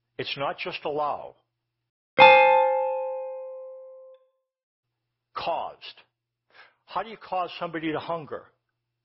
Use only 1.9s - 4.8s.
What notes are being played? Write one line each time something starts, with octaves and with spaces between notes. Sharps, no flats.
C5 G#5 A5